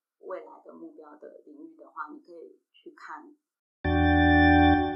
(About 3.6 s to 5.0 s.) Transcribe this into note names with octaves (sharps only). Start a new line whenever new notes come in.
E2 D4 F#4 G5 A6